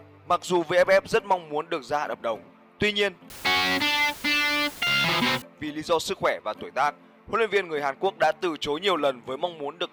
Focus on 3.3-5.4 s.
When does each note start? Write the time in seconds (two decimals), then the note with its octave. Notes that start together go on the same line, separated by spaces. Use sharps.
3.46 C#4 F#4
3.82 D4
4.25 D4
4.83 C#2 F5
5.04 E3 F3
5.22 B2 C4